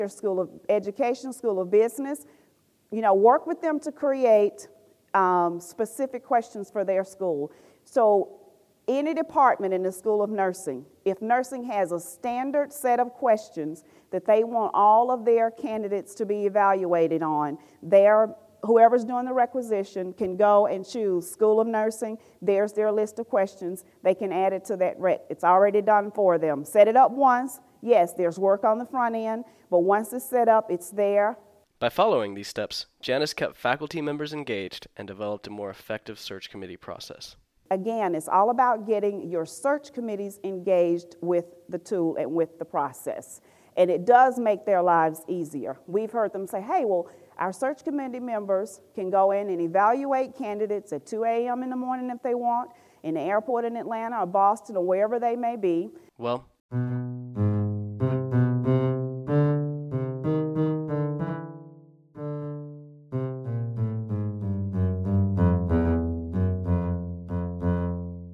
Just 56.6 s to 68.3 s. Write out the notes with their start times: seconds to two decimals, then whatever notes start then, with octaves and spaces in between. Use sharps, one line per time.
56.72 B2
57.36 G#2
58.00 C3
58.32 B2
58.64 C3
59.28 D3
59.92 C3
60.24 D#3
60.56 D#3
60.89 D3
61.20 E3
62.16 D3
63.12 C3
63.45 A#2
63.77 A2
64.09 G#2
64.41 G2
64.73 F#2
65.05 G2
65.37 F2
65.68 E2
66.33 F#2
66.65 F2
67.29 F2
67.61 F2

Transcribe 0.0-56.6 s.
your school of education, school of business, you know, work with them to create um, specific questions for their school. So, any department in the School of Nursing, if nursing has a standard set of questions that they want all of their candidates to be evaluated on, their whoever's doing the requisition can go and choose School of Nursing. There's their list of questions. They can add it to that rec. It's already done for them. Set it up once. Yes, there's work on the front end, but once it's set up, it's there. By following these steps, Janice kept faculty members engaged and developed a more effective search committee process. Again, it's all about getting your search committees engaged with the tool and with the process. And it does make their lives easier. We've heard them say, hey, well, our search committee members can go in and evaluate candidates at 2 a.m. in the morning if they want, in the airport in Atlanta or Boston or wherever they may be. Well,